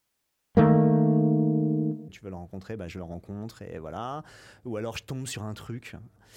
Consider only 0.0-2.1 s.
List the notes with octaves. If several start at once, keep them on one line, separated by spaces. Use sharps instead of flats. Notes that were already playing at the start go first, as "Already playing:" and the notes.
D#3 A3 A#3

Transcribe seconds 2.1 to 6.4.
tu veux le rencontrer? Bah, Je le rencontre et voilà. Ou alors je tombe sur un truc.